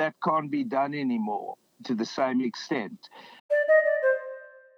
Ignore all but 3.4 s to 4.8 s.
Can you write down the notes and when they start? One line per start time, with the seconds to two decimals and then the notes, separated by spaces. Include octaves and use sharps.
3.50 D5
3.68 D#5
3.84 D5
4.02 C5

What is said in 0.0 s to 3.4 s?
that can't be done anymore to the same extent.